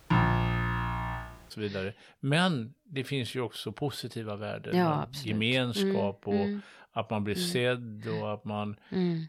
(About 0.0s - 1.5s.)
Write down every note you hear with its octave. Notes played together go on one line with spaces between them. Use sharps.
A#1